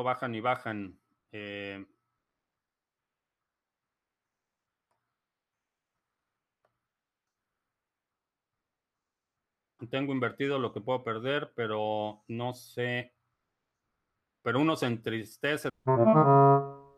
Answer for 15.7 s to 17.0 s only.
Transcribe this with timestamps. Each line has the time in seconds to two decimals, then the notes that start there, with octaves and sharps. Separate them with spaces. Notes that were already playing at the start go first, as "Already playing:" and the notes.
15.87 C3
15.96 A#2
16.05 A3
16.14 D#3
16.23 C#3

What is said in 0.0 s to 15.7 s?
bajan y bajan. Eh, tengo invertido lo que puedo perder, pero no sé pero uno se entristece